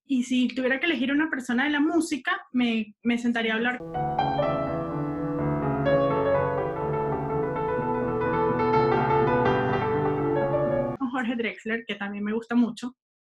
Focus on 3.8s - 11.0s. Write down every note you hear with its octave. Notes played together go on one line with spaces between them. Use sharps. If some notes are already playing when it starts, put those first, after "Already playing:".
Already playing: E3
D2 F#5
C#3 G5
D5
E2 E5
E2
D3
E3
D2
C#3
E3 C#5
F#2 A4
C#5
C#3 B4
E3 G4
A4
D2
A4
C#3
G4
E2 A4
B4
E2 A4
B4
B2 A4
B4
E2
A4
E2 B4
A4
B2 B4
A4
C#2 A4
G4
C#2
A4
B2
B4
G2 G4
G2 G4
A4
D3
G4
C#2 A4
C#5
C#2
D5
B2
C#5